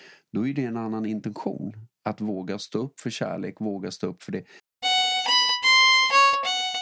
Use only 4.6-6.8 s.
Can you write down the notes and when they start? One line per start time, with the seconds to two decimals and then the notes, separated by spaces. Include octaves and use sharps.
4.83 F#5
5.27 B5
5.63 C6
6.12 C#5
6.45 F#5